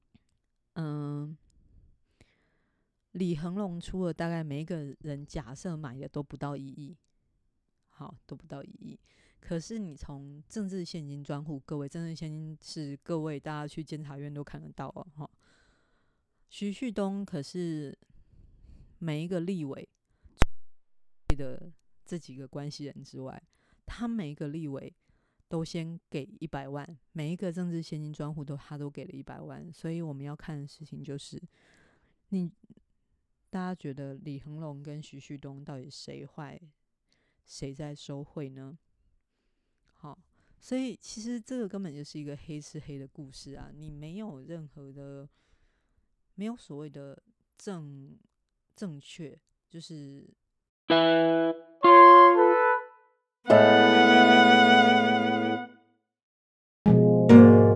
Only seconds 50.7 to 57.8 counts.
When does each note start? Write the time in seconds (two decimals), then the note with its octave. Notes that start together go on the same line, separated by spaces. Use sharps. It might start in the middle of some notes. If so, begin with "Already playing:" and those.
50.90 E4 B4 E5
51.84 F4 C#5 C6
52.36 A4 B4
53.50 A2 G#3 A3 B3 F#5
56.86 B2 F3 G#3
57.29 G#2 G#3 A#3 F#4 D5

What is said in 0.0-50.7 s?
嗯，李恒龙出了大概每一个人假设买的都不到一亿，好，都不到一亿。可是你从政治现金专户，各位政治现金是各位大家去监察院都看得到哦，哈。徐旭东可是每一个立委的这几个关系人之外，他每一个立委都先给一百万，每一个政治现金专户都他都给了一百万，所以我们要看的事情就是，你大家觉得李恒龙跟徐旭东到底谁坏，谁在收贿呢？好，所以其实这个根本就是一个黑吃黑的故事啊，你没有任何的。没有所谓的正正确，就是